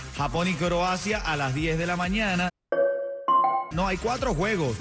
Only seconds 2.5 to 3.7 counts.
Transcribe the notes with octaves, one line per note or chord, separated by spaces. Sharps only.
C#5
C6
G5